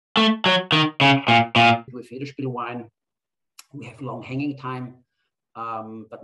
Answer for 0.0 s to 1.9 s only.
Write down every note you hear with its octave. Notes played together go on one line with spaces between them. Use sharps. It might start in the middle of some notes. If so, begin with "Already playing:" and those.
A3
F#3
D#3
C#3
A#2
A#2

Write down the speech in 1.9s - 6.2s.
do a Federspiel wine we have long hanging time, um, but